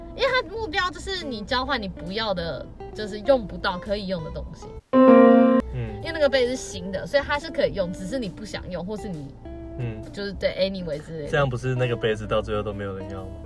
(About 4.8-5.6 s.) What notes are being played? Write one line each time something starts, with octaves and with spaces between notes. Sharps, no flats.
C4
A#3